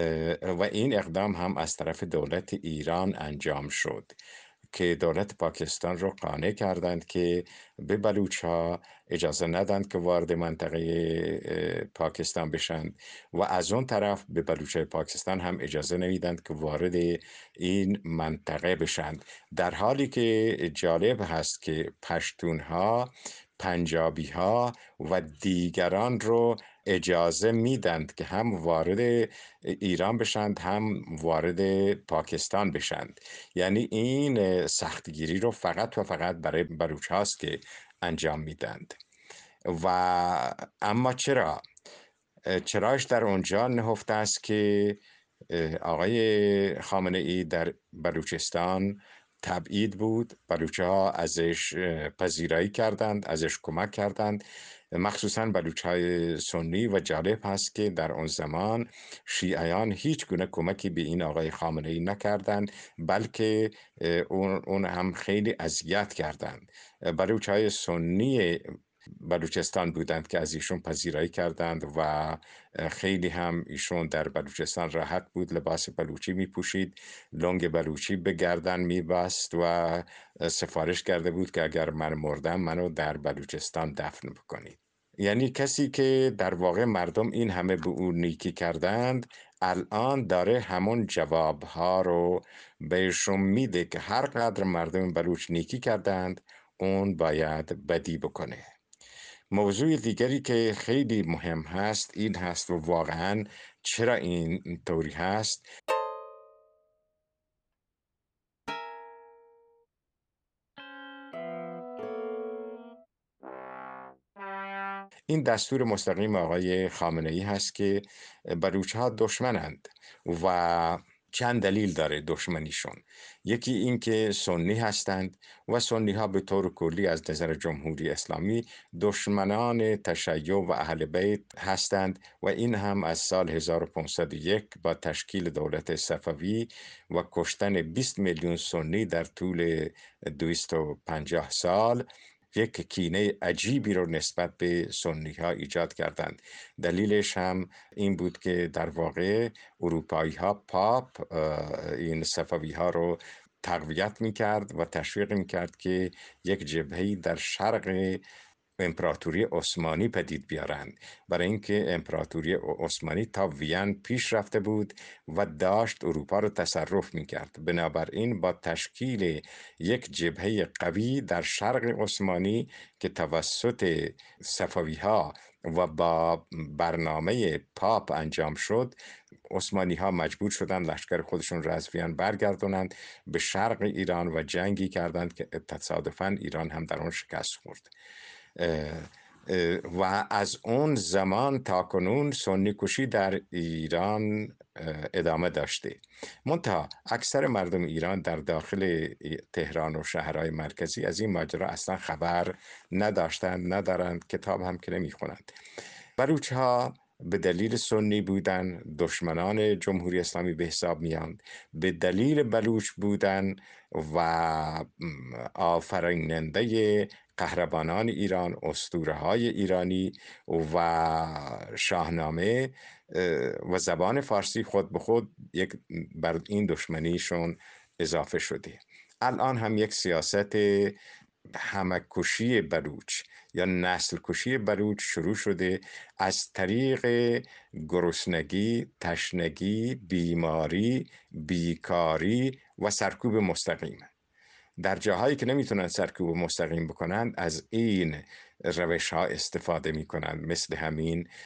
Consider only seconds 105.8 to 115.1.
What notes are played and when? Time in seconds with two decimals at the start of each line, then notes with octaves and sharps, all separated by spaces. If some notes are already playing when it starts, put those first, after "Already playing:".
105.88 A4 C5 C#5 D#5
108.68 A#4 E5 G#5
110.78 C#4 C5
111.33 F3 B3 E5
111.99 A#3 A4 C#5
113.42 C2
114.37 G3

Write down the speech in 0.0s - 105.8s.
و این اقدام هم از طرف دولت ایران انجام شد که دولت پاکستان رو قانع کردند که به بلوچ ها اجازه ندند که وارد منطقه پاکستان بشند و از اون طرف به بلوچ پاکستان هم اجازه نمیدند که وارد این منطقه بشند. در حالی که جالب هست که پشتون ها پنجابی ها و دیگران رو اجازه میدند که هم وارد ایران بشند هم وارد پاکستان بشند. یعنی این سختگیری رو فقط و فقط برای بلوچ هاست که انجام میدند. و اما چرا؟ چراش در اونجا نهفته است که آقای خامنه ای در بلوچستان تبعید بود. بلوچه ها ازش پذیرایی کردند ازش کمک کردند. مخصوصا بلوچ های سنی و جالب هست که در اون زمان شیعیان هیچ گونه کمکی به این آقای خامنه ای نکردند بلکه اون هم خیلی اذیت کردند. بلوچ های سنی بلوچستان بودند که از ایشون پذیرایی کردند و خیلی هم ایشون در بلوچستان راحت بود لباس بلوچی می پوشید لنگ بلوچی به گردن می بست و سفارش کرده بود که اگر من مردم منو در بلوچستان دفن بکنید. یعنی کسی که در واقع مردم این همه به او نیکی کردند الان داره همون جوابها رو بهشون میده که هر قدر مردم بلوچ نیکی کردند اون باید بدی بکنه. موضوع دیگری که خیلی مهم هست این هست و واقعا چرا این طوری هست.